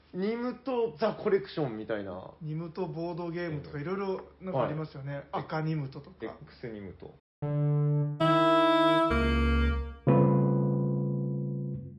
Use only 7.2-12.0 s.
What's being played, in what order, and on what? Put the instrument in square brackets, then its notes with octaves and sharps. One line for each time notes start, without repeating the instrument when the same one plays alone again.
[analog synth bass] D3
[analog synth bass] D#3 [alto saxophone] E4
[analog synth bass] C#2 [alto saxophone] A#3
[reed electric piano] C#3 G3 A3 C4 F4 B4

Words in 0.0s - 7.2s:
ニムとザ・コレクションみたいな。ニムトボードゲームとかいろいろなんかありますよね。赤ニムトとか。X ニムと。